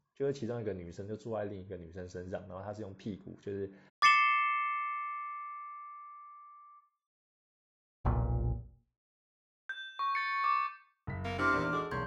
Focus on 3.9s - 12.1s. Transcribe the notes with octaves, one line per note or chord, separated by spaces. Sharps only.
D6 A6 C7 C#7 E7 G7
F1 B1 A#2
G6
C#6
A6 C#7
D6
F#1 B6
A#3 B3
C3 D4 E4 C6 D6 F6
E2 A#2 D#3
G#3 F#4 G#4 A4
B1 E2 A#3 C#4 C6 G6 G#6